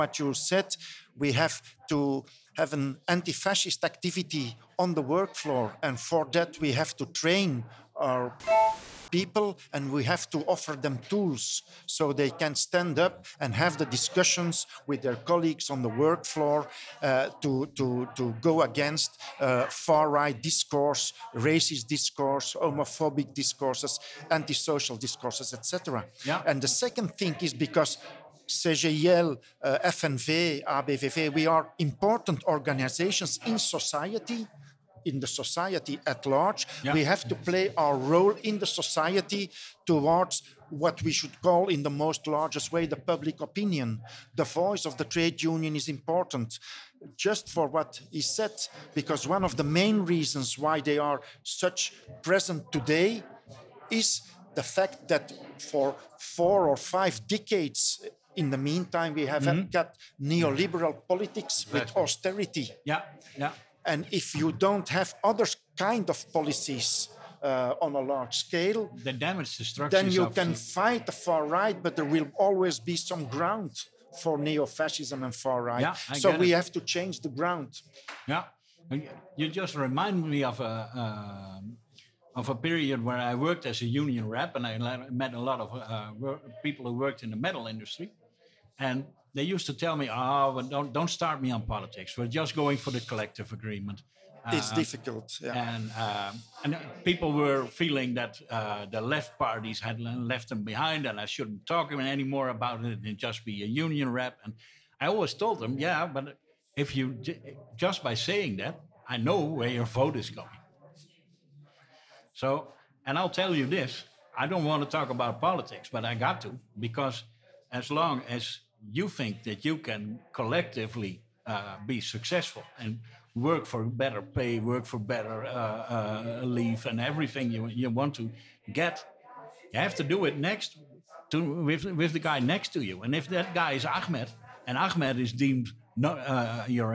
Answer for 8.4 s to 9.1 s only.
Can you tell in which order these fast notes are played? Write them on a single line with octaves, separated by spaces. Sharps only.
C6 E5 A4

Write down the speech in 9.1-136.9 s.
people and we have to offer them tools so they can stand up and have the discussions with their colleagues on the work floor uh, to, to, to go against uh, far right discourse, racist discourse, homophobic discourses, antisocial discourses, etc. Yeah. And the second thing is because CGIL, uh, FNV, ABVV, we are important organizations in society in the society at large. Yeah. We have to play our role in the society towards what we should call, in the most largest way, the public opinion. The voice of the trade union is important. Just for what he said, because one of the main reasons why they are such present today is the fact that for four or five decades in the meantime, we have got neoliberal politics with austerity. Yeah, yeah. And if you don't have other kind of policies uh, on a large scale, The damage the structures then you of can fight the far right, but there will always be some ground for neo-fascism and far right. Yeah, I so we it. have to change the ground. Yeah, you just remind me of a um of a period where I worked as a union rep, and I met a lot of uh, people who worked in the metal industry, and they used to tell me, "Oh, but don't don't start me on politics. We're just going for the collective agreement." It's Uh, difficult. Yeah. and um, and people were feeling that uh, the left parties had left them behind, and I shouldn't talk anymore about it and just be a union rep. And I always told them, yeah, but if you just by saying that, I know where your vote is going. So, and I'll tell you this: I don't want to talk about politics, but I got to because as long as you think that you can collectively uh, be successful and work for better pay, work for better uh, uh, leave, and everything you you want to get, you have to do it next to with with the guy next to you. And if that guy is Ahmed, and Ahmed is deemed not uh, your